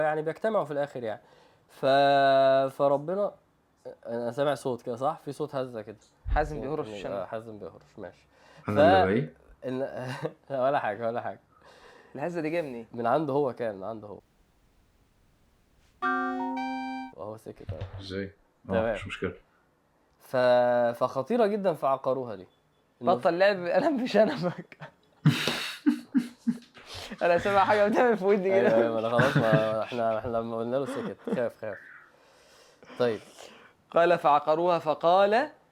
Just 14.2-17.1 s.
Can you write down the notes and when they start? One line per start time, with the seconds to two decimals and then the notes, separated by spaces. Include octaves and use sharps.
16.02 C4 F#4 D6 F6 G6
16.40 A#5
16.57 G5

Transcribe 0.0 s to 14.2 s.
يعني بيجتمعوا في الآخر يعني. ف... فربنا أنا سامع صوت كده صح؟ في صوت هزة كده. حازم بيهرش الشمع آه، حازم بيهرش. ماشي. اللي بايه إن... لا، ولا حاجة ولا حاجة. الهزة دي جاية منين؟ من عنده هو كان من عنده هو.